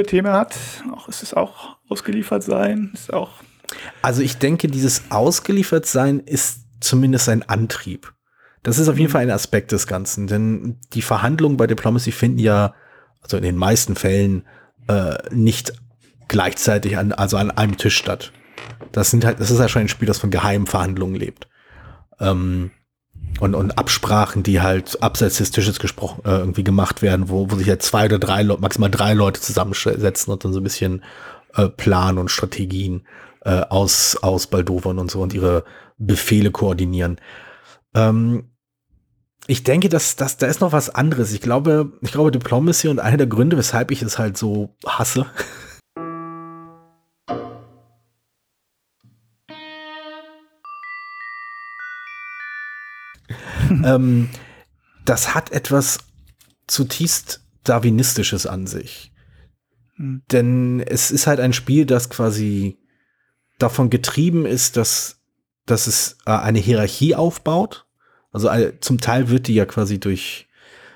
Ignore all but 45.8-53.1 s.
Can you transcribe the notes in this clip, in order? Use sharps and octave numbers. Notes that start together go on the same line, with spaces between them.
E3
A#1 F2 A#3 D4 F5 B5
D#4
D6
B6
A#6
F#6
D7
A6